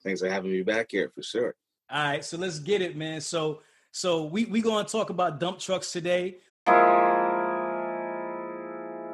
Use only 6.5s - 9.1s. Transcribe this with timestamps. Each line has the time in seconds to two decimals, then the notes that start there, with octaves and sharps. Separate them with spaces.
6.66 F3 G#3 A#3 E4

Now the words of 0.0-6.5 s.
Thanks for having me back here for sure. All right, so let's get it, man. So so we we going to talk about dump trucks today.